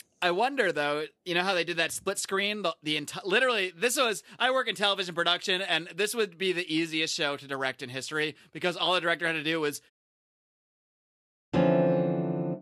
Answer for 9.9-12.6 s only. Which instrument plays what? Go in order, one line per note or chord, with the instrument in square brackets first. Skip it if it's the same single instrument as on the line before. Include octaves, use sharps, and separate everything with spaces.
[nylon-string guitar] D3 E3 F3 A3 C4 C#4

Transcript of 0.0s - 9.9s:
I wonder though, you know how they did that split screen? The, the enti- literally, this was, I work in television production and this would be the easiest show to direct in history because all the director had to do was